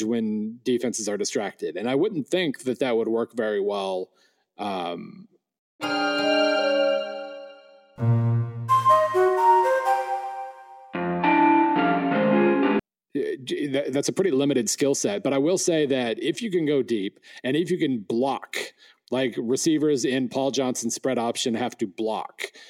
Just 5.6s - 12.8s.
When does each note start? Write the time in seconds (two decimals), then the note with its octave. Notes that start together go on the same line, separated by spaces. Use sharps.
5.82 F#3 D4 G#4 C5 G5 F6
6.18 G#3
6.59 C#5
7.98 A#2
8.69 C6
8.89 D#5
9.14 F#4
9.37 A#5
9.64 C5
9.86 G5
10.95 F2
11.24 D4 E4 D#5 G5 A5
11.76 F3 G3 C#4 A4 F5
12.11 D#3 G#3 A3 A4 A#4 C5
12.31 C#4 F4 G#4
12.63 G#3 B3 D4 G4